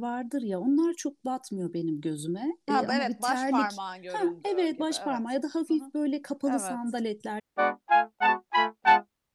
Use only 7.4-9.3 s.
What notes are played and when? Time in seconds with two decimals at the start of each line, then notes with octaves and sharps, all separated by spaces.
7.58 G#3 B3 D4 F#4 D5 F#5
7.89 A3 F4 F5 G#5
8.21 G#3 B3 F#4 F#5 A5
8.53 A3 F4 G#5 B5
8.85 G#3 B3 F4 F#5 A5